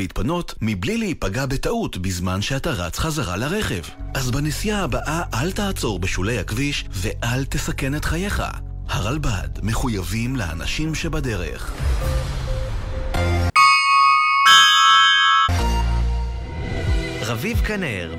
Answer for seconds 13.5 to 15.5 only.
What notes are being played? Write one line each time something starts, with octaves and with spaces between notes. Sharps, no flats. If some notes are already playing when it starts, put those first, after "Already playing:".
C#6 D#6 C#7
E6 G6 G#6 G7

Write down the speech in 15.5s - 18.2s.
רביב כנר,